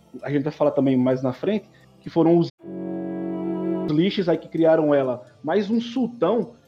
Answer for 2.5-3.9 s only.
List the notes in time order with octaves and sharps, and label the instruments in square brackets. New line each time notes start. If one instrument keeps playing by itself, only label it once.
[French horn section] F#2 C#3 F#3 [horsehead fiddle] E4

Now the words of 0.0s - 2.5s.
A gente vai falar também mais na frente, que foram os